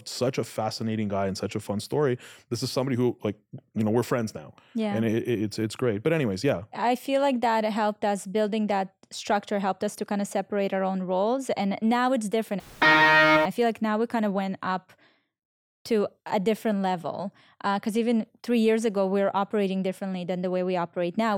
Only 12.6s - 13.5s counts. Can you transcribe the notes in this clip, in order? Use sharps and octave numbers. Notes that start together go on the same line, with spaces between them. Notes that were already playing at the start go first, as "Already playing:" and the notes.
D#4 A#4